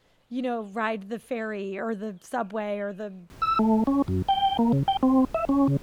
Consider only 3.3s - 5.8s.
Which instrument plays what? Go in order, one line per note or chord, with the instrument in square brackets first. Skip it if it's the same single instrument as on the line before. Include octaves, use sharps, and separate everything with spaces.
[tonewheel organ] E6
A3
C#4
F#2
G5
A#3
C#3
G5
C4
E5
C#4
C#3